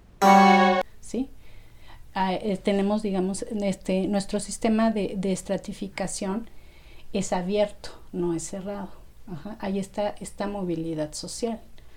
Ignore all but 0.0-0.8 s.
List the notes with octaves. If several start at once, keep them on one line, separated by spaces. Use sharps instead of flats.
G3 F#4 C#5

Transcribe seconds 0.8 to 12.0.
¿sí? Ah, eh, tenemos, digamos, este, nuestro sistema de, de estratificación es abierto, no es cerrado ahí está esta movilidad social.